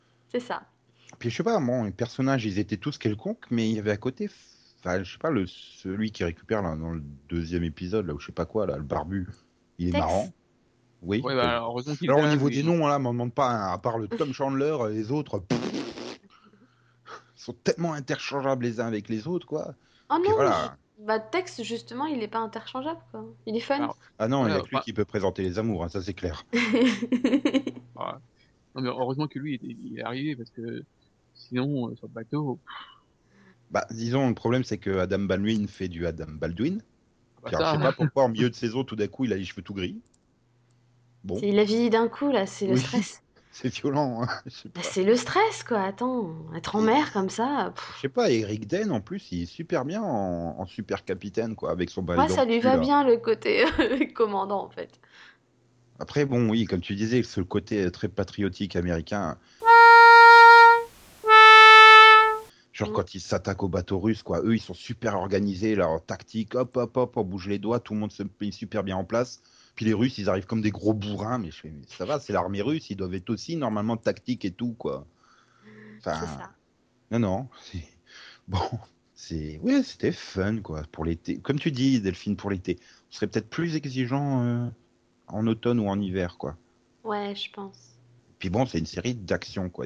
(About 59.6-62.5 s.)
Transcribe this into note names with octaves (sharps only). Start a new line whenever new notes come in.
A#4
A4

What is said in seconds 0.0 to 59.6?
c'est ça. Puis je sais pas, bon, les personnages ils étaient tous quelconques, mais il y avait à côté, enfin je sais pas, le celui qui récupère là dans le deuxième épisode là ou je sais pas quoi là, le barbu, il est Tex. marrant. Oui. Ouais, bah, Alors est au là, niveau mais- des noms, là, on m'en demande pas, hein, à part le Tom Chandler, euh, les autres, pff, sont tellement interchangeables les uns avec les autres, quoi. Oh Puis non, voilà. je- bah Tex justement, il est pas interchangeable quoi. Il est fun. Alors, Ah non, il y a Ouais, que lui bah- qui peut présenter les amours, hein, ça c'est clair. Non, mais heureusement que lui, il est- il est arrivé, parce que sinon, euh, sur le bateau, Bah, disons, le problème c'est que Adam Baldwin fait du Adam Baldwin. bah, Puis alors, je sais pas pourquoi, en milieu de saison, tout d'un coup, il a les cheveux tout gris. Bon, C'est la vie d'un coup là, c'est le Oui. stress. c'est violent, hein. Bah, c'est le stress quoi. Attends, être en mer comme ça. pff, Je sais pas, Eric Den, en plus, il est super bien en, en super capitaine, quoi, avec son balai ça lui va là. bien le côté commandant en fait. Après, bon, oui, comme tu disais, ce côté très patriotique américain,